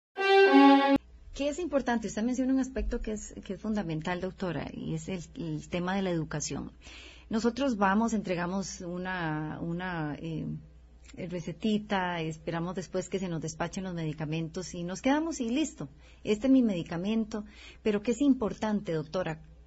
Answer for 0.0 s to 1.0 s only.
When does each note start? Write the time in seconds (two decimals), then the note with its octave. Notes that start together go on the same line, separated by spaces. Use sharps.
0.19 G4
0.49 C#4